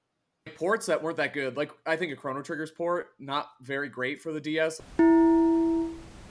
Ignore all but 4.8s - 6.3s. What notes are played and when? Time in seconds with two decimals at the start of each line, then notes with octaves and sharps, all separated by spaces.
4.99 E4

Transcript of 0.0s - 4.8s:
ports that weren't that good. Like I think a Chrono Trigger's port, not very great for the DS.